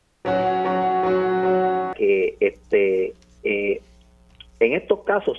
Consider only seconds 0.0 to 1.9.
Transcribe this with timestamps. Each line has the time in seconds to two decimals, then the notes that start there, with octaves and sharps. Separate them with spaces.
0.25 F#3 C#4 F#4
0.65 F#3 C#4 F#4
1.03 F#3 C#4 F#4
1.43 F#3 C#4 F#4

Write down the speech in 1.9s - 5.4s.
que este eh, en estos casos